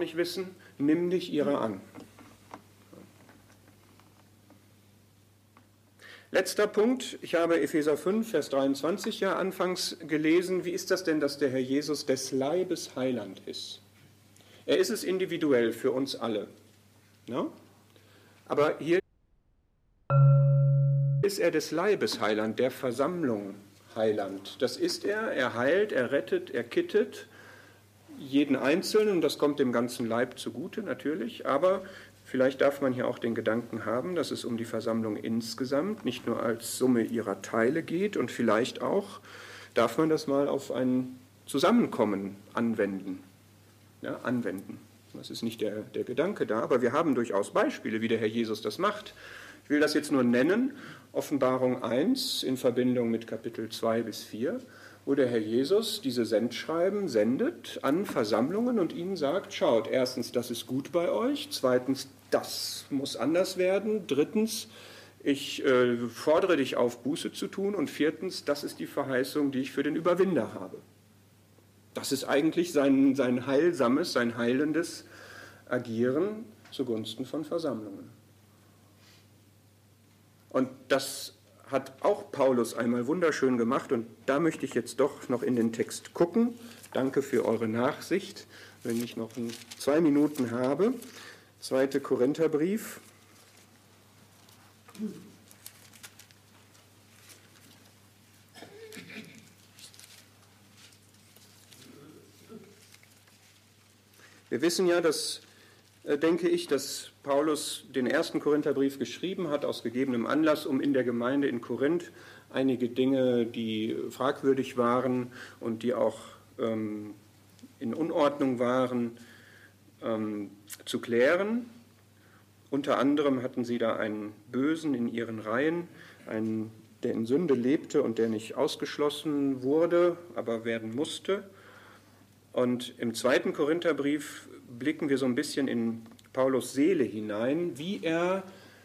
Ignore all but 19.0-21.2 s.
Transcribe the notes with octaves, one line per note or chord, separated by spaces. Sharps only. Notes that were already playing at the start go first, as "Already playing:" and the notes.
C#3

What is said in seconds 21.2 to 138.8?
ist er des Leibes Heiland, der Versammlung Heiland. Das ist er. Er heilt, er rettet, er kittet jeden Einzelnen. Das kommt dem ganzen Leib zugute natürlich. Aber Vielleicht darf man hier auch den Gedanken haben, dass es um die Versammlung insgesamt, nicht nur als Summe ihrer Teile geht und vielleicht auch darf man das mal auf ein Zusammenkommen anwenden. Ja, anwenden. Das ist nicht der, der Gedanke da, aber wir haben durchaus Beispiele, wie der Herr Jesus das macht. Ich will das jetzt nur nennen. Offenbarung 1 in Verbindung mit Kapitel 2 bis 4 wo der Herr Jesus diese Sendschreiben sendet an Versammlungen und ihnen sagt, schaut, erstens, das ist gut bei euch, zweitens, das muss anders werden, drittens, ich äh, fordere dich auf, Buße zu tun und viertens, das ist die Verheißung, die ich für den Überwinder habe. Das ist eigentlich sein, sein heilsames, sein heilendes Agieren zugunsten von Versammlungen. Und das hat auch Paulus einmal wunderschön gemacht und da möchte ich jetzt doch noch in den Text gucken. Danke für eure Nachsicht, wenn ich noch zwei Minuten habe. Zweite Korintherbrief. Wir wissen ja, dass denke ich, dass Paulus den ersten Korintherbrief geschrieben hat aus gegebenem Anlass, um in der Gemeinde in Korinth einige Dinge, die fragwürdig waren und die auch ähm, in Unordnung waren, ähm, zu klären. Unter anderem hatten sie da einen Bösen in ihren Reihen, einen, der in Sünde lebte und der nicht ausgeschlossen wurde, aber werden musste. Und im zweiten Korintherbrief blicken wir so ein bisschen in Paulus Seele hinein, wie er